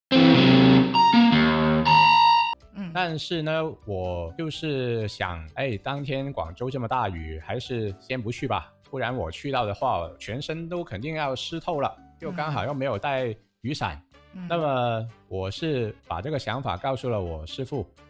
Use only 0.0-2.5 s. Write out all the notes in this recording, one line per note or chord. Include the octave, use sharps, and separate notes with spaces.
E3 C4
C3 F#3
A#5
A#3
D#2
A5 A#5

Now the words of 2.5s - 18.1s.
嗯，但是呢，我就是想，哎，当天广州这么大雨，还是先不去吧，不然我去到的话，全身都肯定要湿透了，又刚好又没有带雨伞。嗯那么我是把这个想法告诉了我师傅，